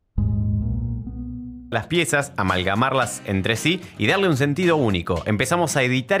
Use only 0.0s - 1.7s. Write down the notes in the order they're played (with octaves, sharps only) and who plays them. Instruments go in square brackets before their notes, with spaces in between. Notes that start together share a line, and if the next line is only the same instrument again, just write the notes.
[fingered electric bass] A#1 D#2 G#2 G#3
B1 A#2
B3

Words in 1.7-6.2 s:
las piezas, amalgamarlas entre sí y darle un sentido único. Empezamos a editar